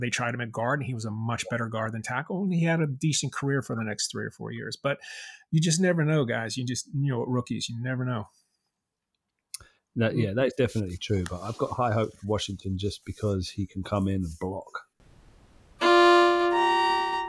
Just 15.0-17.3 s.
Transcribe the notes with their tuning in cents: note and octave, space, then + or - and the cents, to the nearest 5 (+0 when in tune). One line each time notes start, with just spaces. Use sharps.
F4 +0 D5 +10
G4 -35 A#5 -5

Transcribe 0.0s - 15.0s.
They tried him at guard, and he was a much better guard than tackle. And he had a decent career for the next three or four years. But you just never know, guys. You just you know, rookies, you never know. That, yeah, that's definitely true. But I've got high hope for Washington just because he can come in and block,